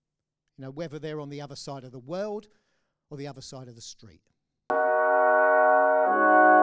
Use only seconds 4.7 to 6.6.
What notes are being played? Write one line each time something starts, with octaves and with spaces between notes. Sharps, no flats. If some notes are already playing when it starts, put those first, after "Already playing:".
Already playing: C#4 F#4 A#4 D#5 F#5
G#3 D#4 F#4 C#5 F#5